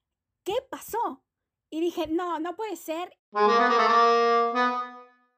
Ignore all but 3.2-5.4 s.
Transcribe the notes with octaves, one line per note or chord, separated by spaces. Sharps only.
G#3
A#3
B3
A#3
A3
A#3
B3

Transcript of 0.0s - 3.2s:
¿qué pasó? Y dije, no, no puede ser.